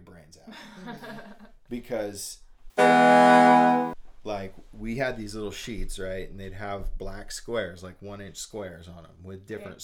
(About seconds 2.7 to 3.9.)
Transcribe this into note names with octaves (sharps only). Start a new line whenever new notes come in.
E3 G#3 B3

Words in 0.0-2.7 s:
brains out because